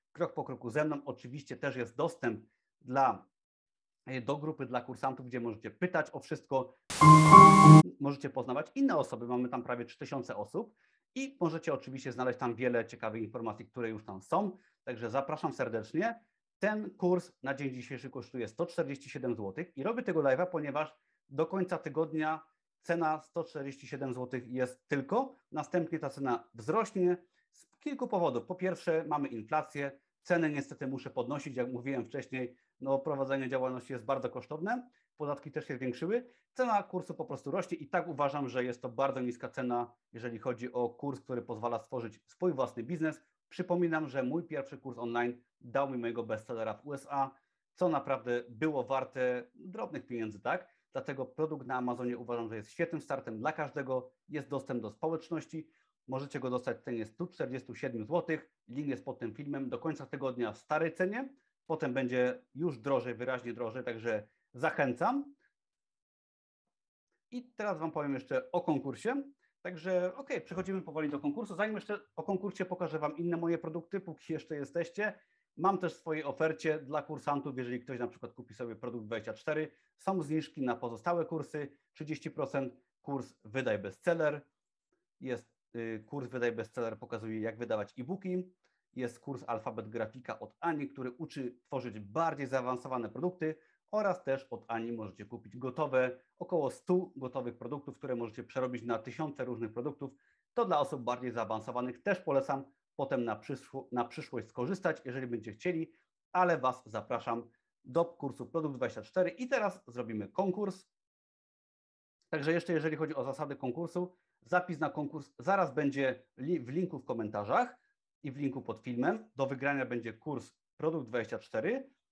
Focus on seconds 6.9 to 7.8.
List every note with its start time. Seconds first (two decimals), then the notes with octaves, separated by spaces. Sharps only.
7.01 D#3 C6
7.26 C6
7.32 G3 C#6
7.64 D#3